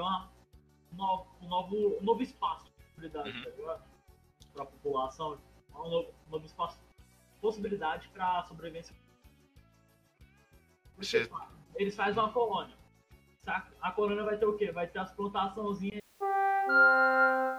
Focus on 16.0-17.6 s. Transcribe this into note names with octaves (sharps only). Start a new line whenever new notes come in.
G4
C4 F6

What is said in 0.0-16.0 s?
uma, um, novo, um, novo, espaço de possibilidade, Uhum. tá ligado? Pra população. Um novo, um novo espaço possibilidade pra sobrevivência. Você- eles fazem uma colônia. A colônia vai ter o quê? Vai ter as plantaçãozinhas